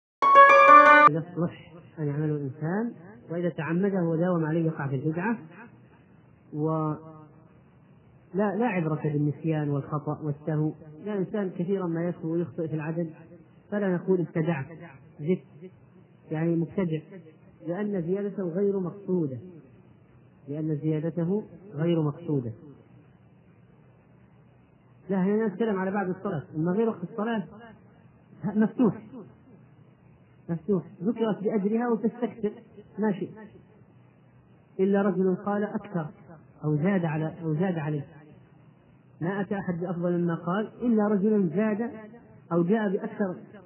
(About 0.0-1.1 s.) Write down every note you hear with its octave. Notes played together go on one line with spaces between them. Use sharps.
C#6
C#5
D6
D4
D4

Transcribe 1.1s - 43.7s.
يصلح أن يعمله الإنسان. وإذا تعمده وداوم عليه يقع في البدعة و لا لا عبرة بالنسيان والخطأ والسهو، لا الإنسان كثيرا ما يسهو ويخطئ في العدد فلا نقول ابتدعت زدت يعني مبتدع لأن زيادته غير مقصودة. لأن زيادته غير مقصودة. لا هنا نتكلم على بعد الصلاة. أما غير وقت الصلاة مفتوح. مفتوح. ذكرت بأجرها وتستكثر. ما شئت إلا رجل قال أكثر أو زاد على أو زاد عليه. ما أتى أحد بأفضل مما قال إلا رجل زاد أو جاء بأكثر